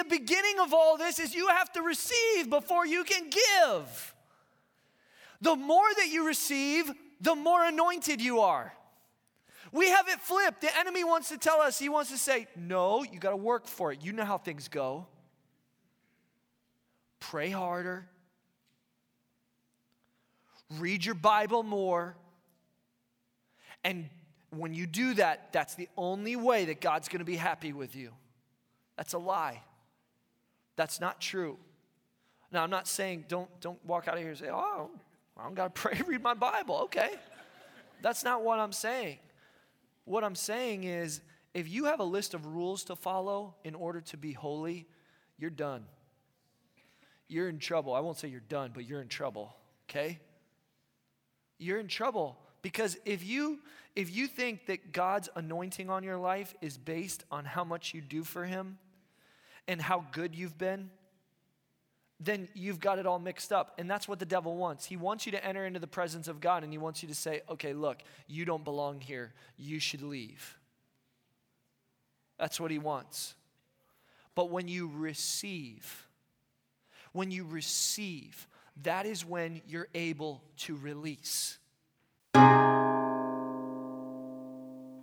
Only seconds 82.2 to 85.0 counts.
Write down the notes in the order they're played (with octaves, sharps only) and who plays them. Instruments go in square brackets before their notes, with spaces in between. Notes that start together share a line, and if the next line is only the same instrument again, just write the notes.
[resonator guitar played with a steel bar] C3 D#4 G#4